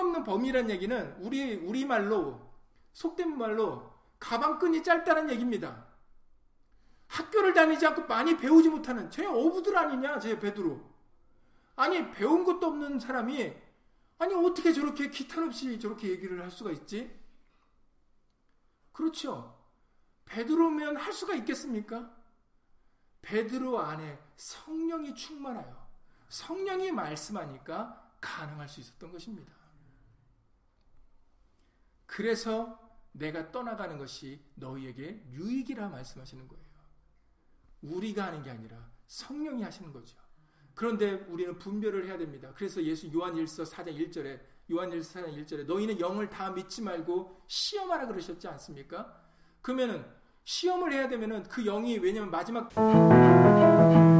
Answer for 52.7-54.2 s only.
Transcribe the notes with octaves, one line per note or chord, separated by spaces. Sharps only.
A3
E3
B2
F4
G#3
E4
E3
E3